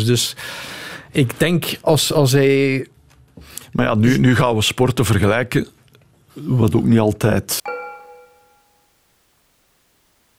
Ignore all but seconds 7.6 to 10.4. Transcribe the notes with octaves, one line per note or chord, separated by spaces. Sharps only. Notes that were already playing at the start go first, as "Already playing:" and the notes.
B4 G#5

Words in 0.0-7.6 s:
Dus ik denk als, als hij... Maar ja, nu, nu gaan we sporten vergelijken, wat ook niet altijd...